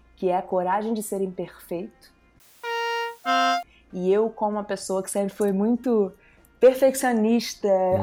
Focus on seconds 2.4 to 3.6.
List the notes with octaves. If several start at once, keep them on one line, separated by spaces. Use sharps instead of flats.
A#4
C4 F5